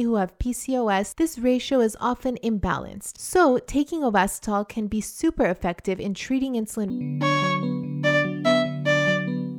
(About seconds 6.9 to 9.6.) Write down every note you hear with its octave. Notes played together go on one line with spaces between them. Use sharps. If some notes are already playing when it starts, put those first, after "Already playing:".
Already playing: F#3 B3 D4
D3
D4 C#5
F#3
B3
D3
D4 D5
F#3
B3 E5
D3
D4 D5
F#3
B3